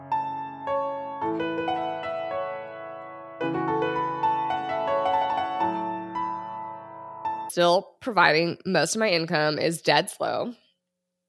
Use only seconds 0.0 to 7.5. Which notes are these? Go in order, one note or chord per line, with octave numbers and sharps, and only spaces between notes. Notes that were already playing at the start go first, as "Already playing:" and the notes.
Already playing: F#2 C#3
A5
C#5
A2 E3 A4
B4
B4
F#5
E5
E5
C#5
E2 C#3 E3 B4
F#4
A4
B4
B5
A5
F#5
E5
C#5
F#5
A5
F#5
A5
F#5
A2 F#3 A5
B5
A5